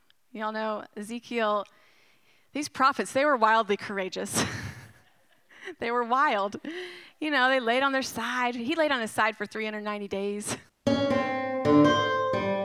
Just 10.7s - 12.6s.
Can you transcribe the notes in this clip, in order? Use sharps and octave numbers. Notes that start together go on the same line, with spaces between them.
C#4
C4
D3
C5
G3